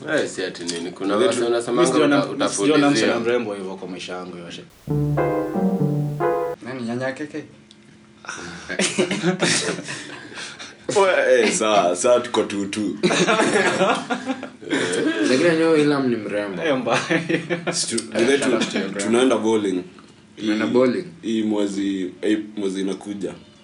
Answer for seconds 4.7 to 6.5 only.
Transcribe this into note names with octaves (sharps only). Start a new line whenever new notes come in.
C#2 D3
D#4 F4 G4 G#4 B4 C5
F#3 G3 A#3 G4
D3
F4 G#4 A4 B4